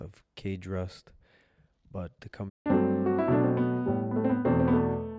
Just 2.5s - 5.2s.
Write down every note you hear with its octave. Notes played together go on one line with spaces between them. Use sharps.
D4
G2 F#3 A3 C4
F#4
E4
B2 F#3 A3 D4
C4
B3
A2 G3
B3
A3
C4
B3
E2 B2 A3 C4
C4
B3
A3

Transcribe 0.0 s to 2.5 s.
of cage rust but to come